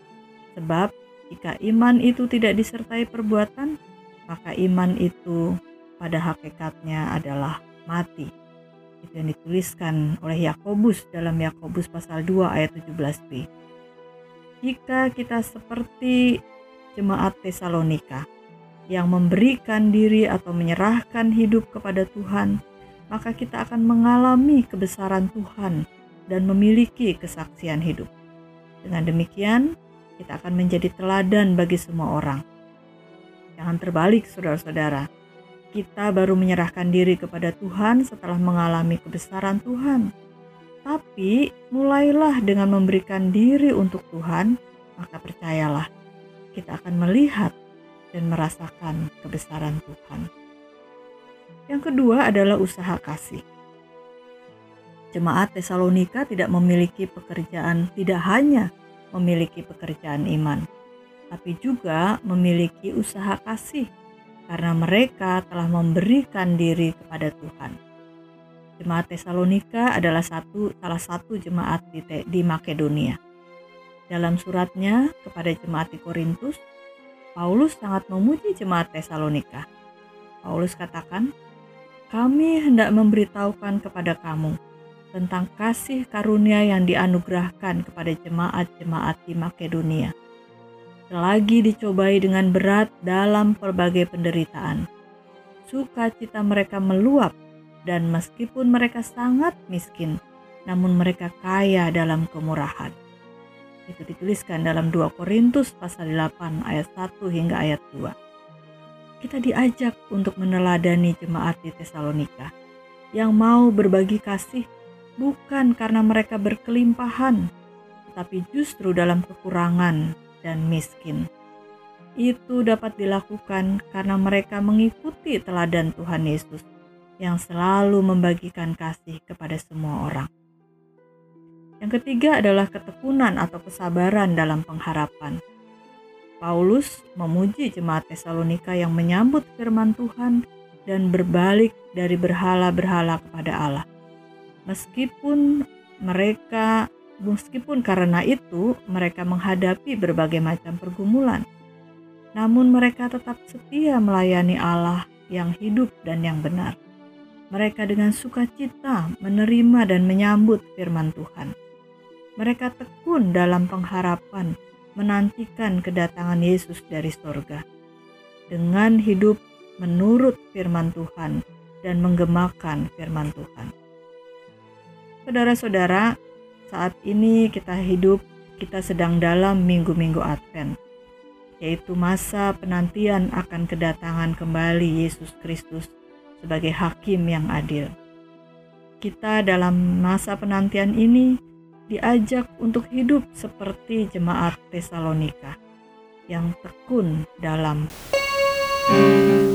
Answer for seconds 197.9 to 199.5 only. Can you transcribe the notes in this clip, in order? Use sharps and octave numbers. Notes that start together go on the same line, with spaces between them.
C#5
C#3 G3 G#3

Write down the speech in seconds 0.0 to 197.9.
Sebab, jika iman itu tidak disertai perbuatan, maka iman itu pada hakikatnya adalah mati. Itu yang dituliskan oleh Yakobus dalam Yakobus pasal 2 ayat 17b. Jika kita seperti jemaat Tesalonika, yang memberikan diri atau menyerahkan hidup kepada Tuhan, maka kita akan mengalami kebesaran Tuhan dan memiliki kesaksian hidup. Dengan demikian, kita akan menjadi teladan bagi semua orang. Jangan terbalik, saudara-saudara. Kita baru menyerahkan diri kepada Tuhan setelah mengalami kebesaran Tuhan. Tapi mulailah dengan memberikan diri untuk Tuhan, maka percayalah, kita akan melihat dan merasakan kebesaran Tuhan. Yang kedua adalah usaha kasih. Jemaat Tesalonika tidak memiliki pekerjaan, tidak hanya memiliki pekerjaan iman, tapi juga memiliki usaha kasih karena mereka telah memberikan diri kepada Tuhan. Jemaat Tesalonika adalah satu salah satu jemaat di, di Makedonia. Dalam suratnya kepada jemaat di Korintus, Paulus sangat memuji jemaat Tesalonika. Paulus katakan, "Kami hendak memberitahukan kepada kamu tentang kasih karunia yang dianugerahkan kepada jemaat-jemaat di Makedonia. Selagi dicobai dengan berat dalam berbagai penderitaan, sukacita mereka meluap dan meskipun mereka sangat miskin, namun mereka kaya dalam kemurahan." Itu dituliskan dalam 2 Korintus pasal 8 ayat 1 hingga ayat 2. Kita diajak untuk meneladani jemaat di Tesalonika yang mau berbagi kasih bukan karena mereka berkelimpahan, tetapi justru dalam kekurangan dan miskin. Itu dapat dilakukan karena mereka mengikuti teladan Tuhan Yesus yang selalu membagikan kasih kepada semua orang. Yang ketiga adalah ketekunan atau kesabaran dalam pengharapan. Paulus memuji jemaat Tesalonika yang menyambut firman Tuhan dan berbalik dari berhala-berhala kepada Allah. Meskipun mereka meskipun karena itu mereka menghadapi berbagai macam pergumulan, namun mereka tetap setia melayani Allah yang hidup dan yang benar. Mereka dengan sukacita menerima dan menyambut firman Tuhan mereka tekun dalam pengharapan menantikan kedatangan Yesus dari sorga. Dengan hidup menurut firman Tuhan dan menggemakan firman Tuhan. Saudara-saudara, saat ini kita hidup, kita sedang dalam minggu-minggu Advent, yaitu masa penantian akan kedatangan kembali Yesus Kristus sebagai hakim yang adil. Kita dalam masa penantian ini diajak untuk hidup seperti jemaat Tesalonika yang tekun dalam